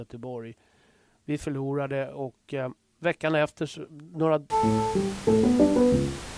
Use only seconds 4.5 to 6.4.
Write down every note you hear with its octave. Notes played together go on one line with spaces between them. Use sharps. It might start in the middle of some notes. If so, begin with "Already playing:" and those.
Already playing: A4
A2
G3
A2 A3 A4
B3 B4
G3 D4 D5
B3 B4
C#2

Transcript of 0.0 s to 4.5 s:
Göteborg. Vi förlorade och eh, veckan efter, några